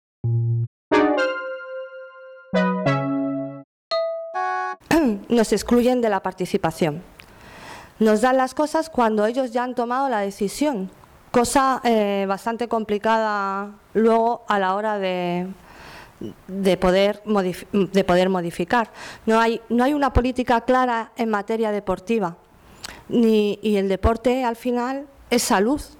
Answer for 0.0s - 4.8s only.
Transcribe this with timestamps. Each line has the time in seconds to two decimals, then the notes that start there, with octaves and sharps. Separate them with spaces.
0.24 A#2
0.91 D4 D#4 F#4 G#4 D5
1.17 C5 F6
2.53 F#3 B4 D#5
2.86 C#3 C#4 E5
3.91 E5 D#6
4.35 F#4 F#5 G#5